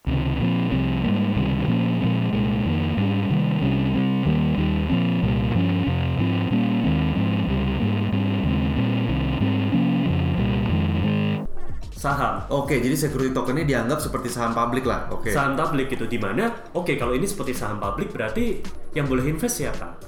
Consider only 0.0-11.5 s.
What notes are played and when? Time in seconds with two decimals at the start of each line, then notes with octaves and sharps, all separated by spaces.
0.07 C#2 C3 D#3
0.40 A#2 F3 C4
0.71 C2 C3 F3 C4
1.04 G#2 G3 A#3
1.36 C#2 C3 D#3 G3
1.68 A#2 F3 A#3 C#4
2.01 A#2 F3 G#3 C4
2.33 C2 A#2 G#3
2.65 F2 D#3 A#3
2.97 G#2 G3 C#4
3.30 C3 D#3 G3 A#3
3.61 C2 C3 G3 C#4
3.94 C3 G3 C4
4.26 D#2 D#3 G3 A#3
4.58 D#2 D#3 G3
4.90 A#2 F3 C4
5.22 C2 A#2 G3
5.55 G2 F3 A#3 C#4
5.87 F2 C3 F3
6.19 G#2 F3 C4
6.50 A#2 G3 A#3 C#4
6.84 D#2 D#3 G#3 C4
7.15 G#2 F3 G#3 C4
7.47 C#2 C3 G3
7.80 G#2 G3 A#3
8.12 G#2 G3 C4
8.44 D#2 C#3 G#3 C4
8.76 A#2 G3 C4
9.09 C2 C3 D#3
9.40 G#2 G3 C4
9.72 C3 F3 A#3 C#4
10.05 F2 C#3 F3
10.38 C2 A#2 G3
10.69 F2 D#3 G#3
11.01 G#2 D#3 G#3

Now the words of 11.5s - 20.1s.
saham. Oke, jadi security tokennya dianggap seperti saham publik lah. Oke. Saham publik gitu di mana oke kalau ini seperti saham publik berarti yang boleh invest siapa?